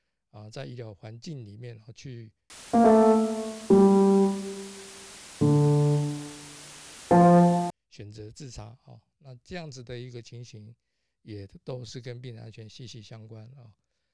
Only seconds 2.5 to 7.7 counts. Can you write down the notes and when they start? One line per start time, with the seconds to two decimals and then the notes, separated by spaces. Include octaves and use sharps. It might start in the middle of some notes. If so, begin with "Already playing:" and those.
2.73 A#3
2.84 A3
3.70 G3
5.41 D3
7.11 F3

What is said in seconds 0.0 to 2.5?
啊，在医疗环境里面去